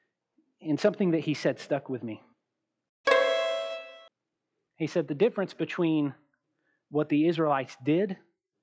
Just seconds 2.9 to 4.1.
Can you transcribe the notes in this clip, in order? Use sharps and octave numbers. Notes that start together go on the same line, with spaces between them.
C5 C#5 E5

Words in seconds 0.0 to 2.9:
and something that he said stuck with me.